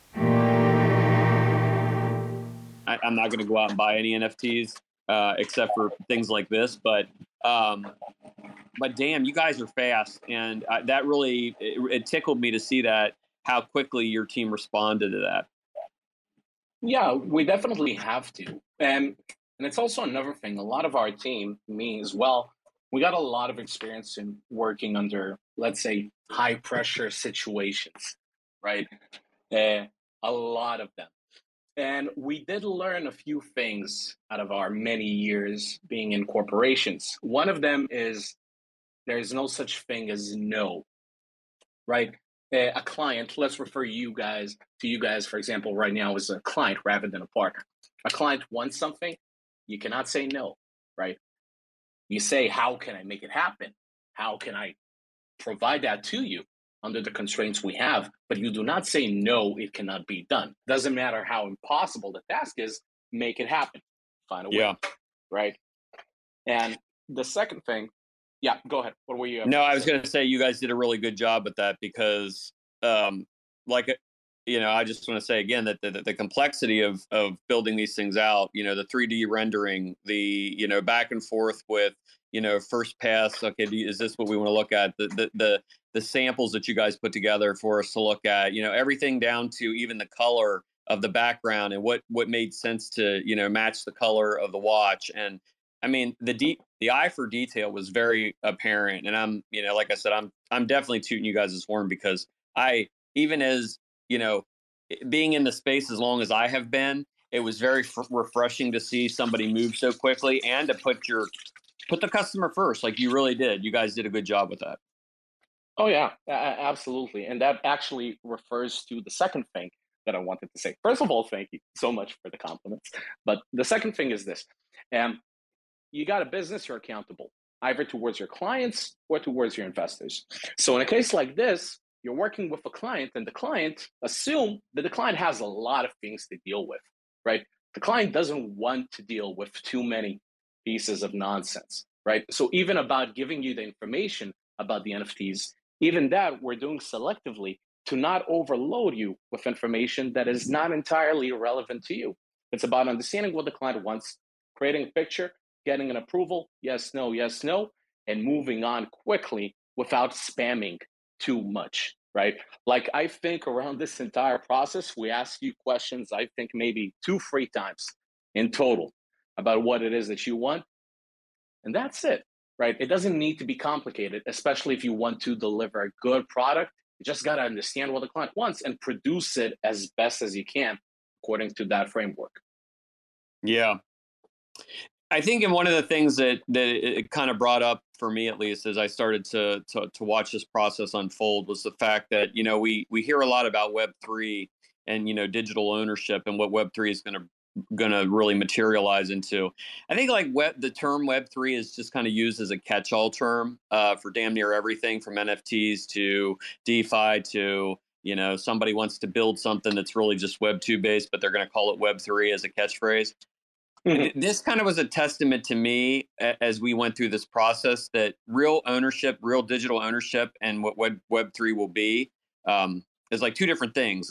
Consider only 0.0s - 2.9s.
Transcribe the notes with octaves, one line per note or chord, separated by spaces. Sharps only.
A#2 E3 A3 D#4 G4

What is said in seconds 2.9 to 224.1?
I, am not going to go out and buy any NFTs uh, except for things like this, but um, but damn, you guys are fast, and uh, that really it, it tickled me to see that how quickly your team responded to that. Yeah, we definitely have to And and it's also another thing. A lot of our team, me as well, we got a lot of experience in working under, let's say, high pressure situations, right? Uh, a lot of them. And we did learn a few things out of our many years being in corporations. One of them is there's no such thing as no, right? Uh, a client, let's refer you guys to you guys, for example, right now as a client rather than a partner. A client wants something, you cannot say no, right? You say, How can I make it happen? How can I provide that to you under the constraints we have? But you do not say, No, it cannot be done. Doesn't matter how impossible the task is, make it happen. Find a way. Yeah. Right. And the second thing, yeah, go ahead. What were you? No, I was going to say you guys did a really good job with that because, um, like you know, I just want to say again that the, the, complexity of of building these things out, you know, the 3D rendering, the you know back and forth with you know first pass. Okay, is this what we want to look at? The the the the samples that you guys put together for us to look at, you know, everything down to even the color of the background and what what made sense to you know match the color of the watch and I mean the deep the eye for detail was very apparent and I'm you know like I said I'm I'm definitely tooting you guys' horn because I even as you know, being in the space as long as I have been, it was very f- refreshing to see somebody move so quickly and to put your put the customer first, like you really did. You guys did a good job with that. Oh yeah, absolutely, and that actually refers to the second thing that I wanted to say. First of all, thank you so much for the compliments. But the second thing is this: um, you got a business, you're accountable either towards your clients or towards your investors. So in a case like this, you're working with a client and the client assume that the client has a lot of things to deal with right? The client doesn't want to deal with too many pieces of nonsense right? So even about giving you the information about the nfts even that we're doing selectively to not overload you with information that is not entirely relevant to you. It's about understanding what the client wants creating a picture getting an approval yes no yes no and moving on quickly without spamming too much, right? Like I think around this entire process, we ask you questions, I think maybe two, three times in total about what it is that you want. And that's it, right? It doesn't need to be complicated, especially if you want to deliver a good product. You just got to understand what the client wants and produce it as best as you can according to that framework. Yeah. I think, and one of the things that that it kind of brought up for me, at least, as I started to, to to watch this process unfold, was the fact that you know we we hear a lot about Web three and you know digital ownership and what Web three is going to going to really materialize into. I think like web, the term Web three is just kind of used as a catch all term uh, for damn near everything from NFTs to DeFi to you know somebody wants to build something that's really just Web two based, but they're going to call it Web three as a catchphrase. Mm-hmm. This kind of was a testament to me as we went through this process that real ownership, real digital ownership, and what Web Web three will be um, is like two different things.